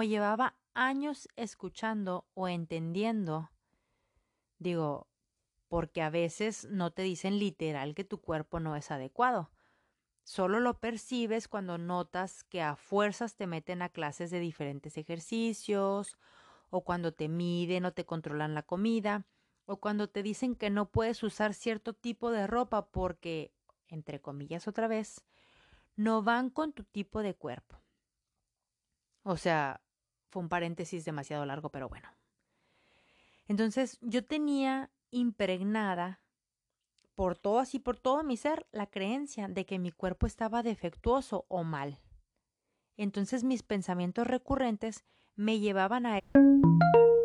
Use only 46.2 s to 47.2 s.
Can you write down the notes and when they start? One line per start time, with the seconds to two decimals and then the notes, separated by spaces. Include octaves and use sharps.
46.35 C#4
46.64 E3
46.81 F5
46.94 A#4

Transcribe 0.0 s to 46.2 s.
llevaba años escuchando o entendiendo, digo, porque a veces no te dicen literal que tu cuerpo no es adecuado. Solo lo percibes cuando notas que a fuerzas te meten a clases de diferentes ejercicios, o cuando te miden o te controlan la comida, o cuando te dicen que no puedes usar cierto tipo de ropa porque, entre comillas otra vez, no van con tu tipo de cuerpo. O sea, fue un paréntesis demasiado largo, pero bueno. Entonces yo tenía impregnada por todo así, por todo mi ser, la creencia de que mi cuerpo estaba defectuoso o mal. Entonces mis pensamientos recurrentes me llevaban a